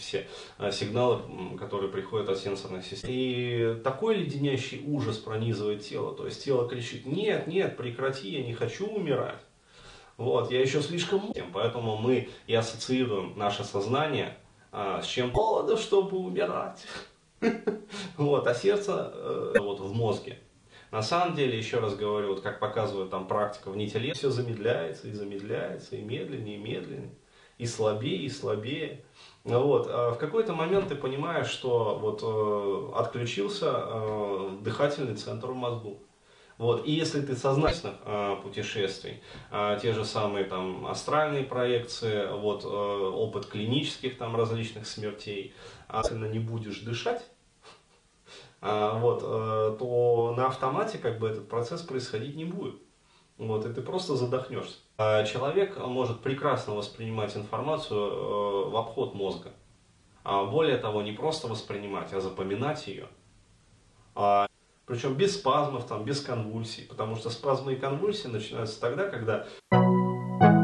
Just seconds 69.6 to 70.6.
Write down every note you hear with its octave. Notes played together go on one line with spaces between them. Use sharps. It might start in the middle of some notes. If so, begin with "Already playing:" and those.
B2 F#3 B5
A2 E3 G#3 F#5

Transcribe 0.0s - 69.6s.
все э, сигналы, которые приходят от сенсорных систем. И такой леденящий ужас пронизывает тело, то есть тело кричит, нет, нет, прекрати, я не хочу умирать. Вот, я еще слишком молод, поэтому мы и ассоциируем наше сознание а, с чем молодо, чтобы умирать. Вот, а сердце э, вот в мозге. На самом деле, еще раз говорю, вот как показывает там практика в нителе, все замедляется и замедляется, и медленнее, и медленнее, и слабее, и слабее. Вот. А в какой-то момент ты понимаешь, что вот э, отключился э, дыхательный центр в мозгу. Вот. И если ты сознательных э, путешествий, э, те же самые там астральные проекции, вот, э, опыт клинических там различных смертей, а если не будешь дышать, вот, э, то на автомате как бы этот процесс происходить не будет. Вот, и ты просто задохнешься. Человек может прекрасно воспринимать информацию э, в обход мозга. А более того, не просто воспринимать, а запоминать ее. А причем без спазмов, там, без конвульсий, потому что спазмы и конвульсии начинаются тогда, когда